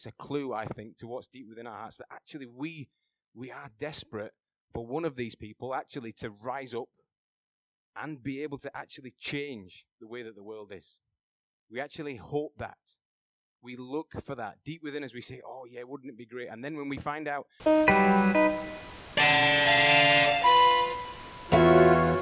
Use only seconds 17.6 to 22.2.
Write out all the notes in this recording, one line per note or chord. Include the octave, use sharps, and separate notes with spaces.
D#4
F#3 G3 G4 B4
D#4 B4
D5 F#5 A5
F5 A5
F4 B4 B5
E2 F4 F#4 C#5 E5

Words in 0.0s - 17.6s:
a clue, I think, to what's deep within our hearts that actually we we are desperate for one of these people actually to rise up and be able to actually change the way that the world is. We actually hope that. We look for that deep within us. We say, "Oh yeah, wouldn't it be great?" And then when we find out